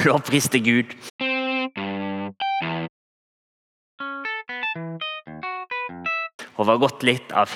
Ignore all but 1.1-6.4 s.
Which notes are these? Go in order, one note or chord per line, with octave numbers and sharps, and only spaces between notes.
C4
G2
G5
E2
C#4
A4
B3
A5
E3
D#5
D#2
F#4
B4
F2
E5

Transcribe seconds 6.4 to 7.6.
og var godt litt av